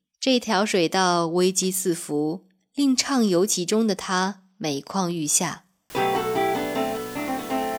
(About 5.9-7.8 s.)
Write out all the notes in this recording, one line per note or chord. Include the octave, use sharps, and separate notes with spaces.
B2 F#3 A3 G4 B4
F#4 A4
E4 G4
B3 D4
A3 C4
B3
A2 F#3 A3 D4
C4
B3
A3 C4